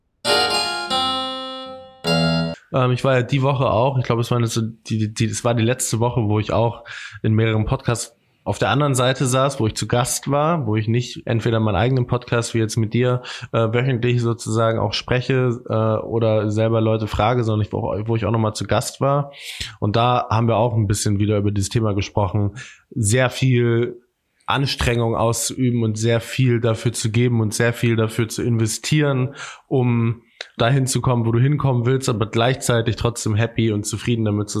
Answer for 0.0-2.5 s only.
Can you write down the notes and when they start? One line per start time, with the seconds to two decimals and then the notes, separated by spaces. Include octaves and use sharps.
0.25 D4 D#4 F4 F#4 G#4 A#4
0.50 F4 G#5
0.91 C4
2.05 E2 F5